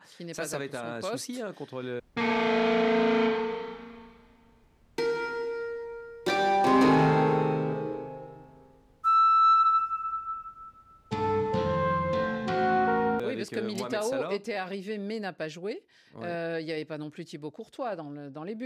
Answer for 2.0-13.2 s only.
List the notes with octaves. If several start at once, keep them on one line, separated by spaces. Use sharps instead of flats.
A#3 A4
A#4
G3 G4 D6
C3 G#3
D#3 A3 G#4 G#5
E6
C2 G2 A4
F2 D#3 E3 C5
F1 A3
A1 E2 F#4
A#4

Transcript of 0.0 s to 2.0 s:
Ça, pas ça à va être un poste. souci hein, contre le.